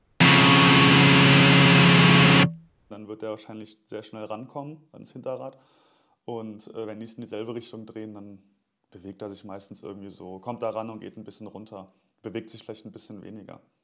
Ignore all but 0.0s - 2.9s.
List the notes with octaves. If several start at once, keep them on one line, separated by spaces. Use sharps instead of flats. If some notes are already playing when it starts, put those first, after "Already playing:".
F2 C#3